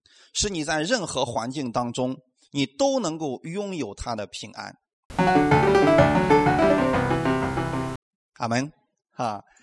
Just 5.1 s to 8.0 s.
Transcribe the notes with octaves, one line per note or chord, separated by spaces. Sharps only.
F#3
F#4
D3
D2 A4
G4
G3
G4
D3 E4
D2 D4
F#3
D3 A4
D2 F#4
G3 E4
D4
C3 C4
C2 B3
E3
C3
C2
E3
C3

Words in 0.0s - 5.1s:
是你在任何环境当中，你都能够拥有他的平安。